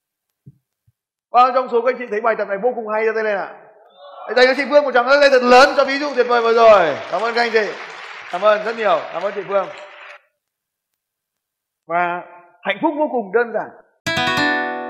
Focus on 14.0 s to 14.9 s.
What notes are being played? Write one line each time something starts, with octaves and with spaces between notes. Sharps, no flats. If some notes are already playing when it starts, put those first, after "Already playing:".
E4
B3
F#4
D4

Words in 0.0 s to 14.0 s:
Bao trong số các anh chị thấy bài tập này vô cùng hay cho tay lên ạ. À? dành cho chị Phương một tràng lên thật lớn cho ví dụ tuyệt vời vừa rồi. Cảm ơn các anh chị. Cảm ơn rất nhiều. Cảm ơn chị Phương. Và hạnh phúc vô cùng đơn giản.